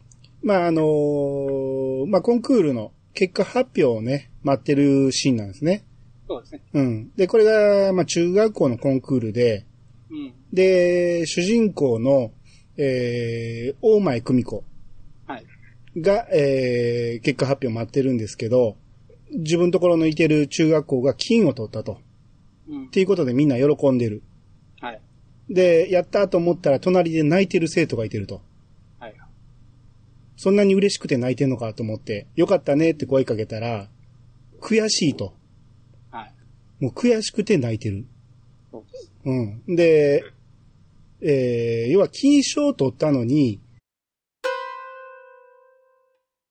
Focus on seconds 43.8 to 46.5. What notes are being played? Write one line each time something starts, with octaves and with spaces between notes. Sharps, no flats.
B4 C5